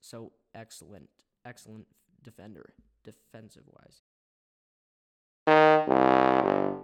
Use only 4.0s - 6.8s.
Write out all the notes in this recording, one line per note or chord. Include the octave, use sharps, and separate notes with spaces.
D#3
C2
G1